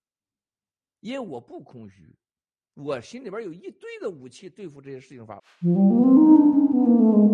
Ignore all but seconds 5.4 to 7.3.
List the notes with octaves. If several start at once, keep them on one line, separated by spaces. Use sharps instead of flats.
F3
G3
A#3
B3
C4
D#4
D4
C#4
B3
A#3
A3
G#3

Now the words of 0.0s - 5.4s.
因为我不空虚，我心里边有一堆的武器对付这些事情法。